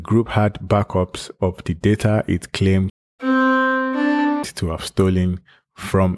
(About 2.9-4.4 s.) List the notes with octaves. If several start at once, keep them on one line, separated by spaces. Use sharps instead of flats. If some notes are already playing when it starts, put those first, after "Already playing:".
C4
D4